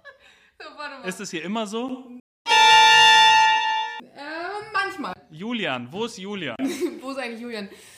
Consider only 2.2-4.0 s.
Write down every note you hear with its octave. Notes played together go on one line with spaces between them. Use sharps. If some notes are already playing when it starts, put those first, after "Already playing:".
A#4 A5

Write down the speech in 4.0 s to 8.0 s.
äh, manchmal. Julian, wo ist Julian? Wo ist eigentlich Julian?